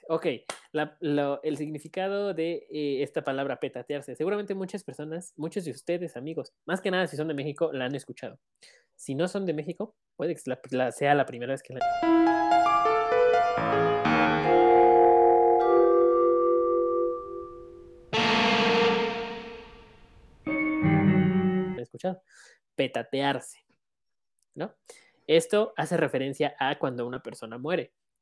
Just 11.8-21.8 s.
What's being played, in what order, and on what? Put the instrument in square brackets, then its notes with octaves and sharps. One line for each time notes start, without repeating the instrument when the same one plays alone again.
[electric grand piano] F5
E4
G#5
F5
D6
A4
B4
F5
A1
G#4
D#2
[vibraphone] F4 A#4 C5 F5 F#5 G#5
F4 G4 B4 D6
[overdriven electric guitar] A3 A#3
[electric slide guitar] D#4 C#5
G2 D#3 G3
F#3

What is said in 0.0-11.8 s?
Ok. La- lo- el significado de eh, esta palabra petatearse. Seguramente muchas personas, muchos de ustedes, amigos, más que nada si son de México, la han escuchado. Si no son de México, puede que la- la- sea la primera vez que la